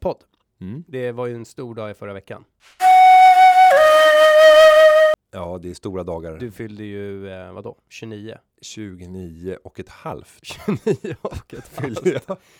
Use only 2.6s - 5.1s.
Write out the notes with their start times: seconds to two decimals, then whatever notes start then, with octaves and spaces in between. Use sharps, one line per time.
2.82 F#5
3.71 C#5
3.77 D#5